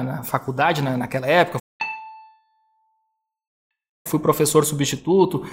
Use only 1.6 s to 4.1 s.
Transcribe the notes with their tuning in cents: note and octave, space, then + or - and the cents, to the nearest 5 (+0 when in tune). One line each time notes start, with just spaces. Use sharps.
A5 +0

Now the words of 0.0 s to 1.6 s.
na faculdade, na, naquela época.